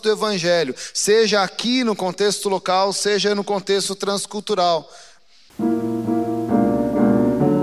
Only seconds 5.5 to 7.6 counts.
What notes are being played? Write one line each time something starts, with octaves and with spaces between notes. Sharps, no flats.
A#2 A#3 E4
A#2 A#3 E4
C#2 B2 A#3 D4
C#2 B2 A#3 D4
D3 F#3